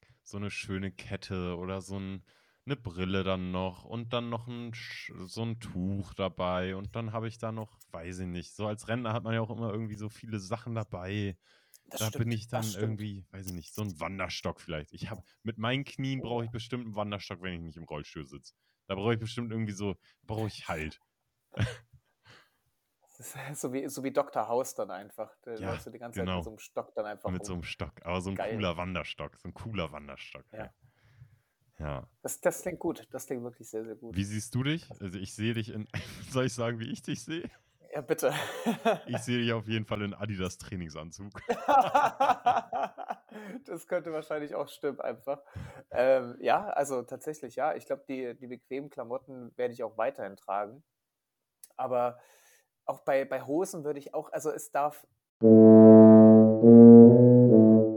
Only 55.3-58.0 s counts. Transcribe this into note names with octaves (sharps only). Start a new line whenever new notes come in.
A2
A#2
B2
A2